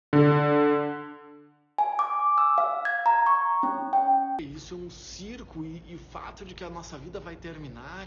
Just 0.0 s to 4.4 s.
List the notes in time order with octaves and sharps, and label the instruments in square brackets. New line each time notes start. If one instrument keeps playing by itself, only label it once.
[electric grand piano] D3
[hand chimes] G#5
D6
E6
F5
G#6
A#5
C#6
C#4
G5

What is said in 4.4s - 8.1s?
Isso é um circo e, e o fato de que a nossa vida vai terminar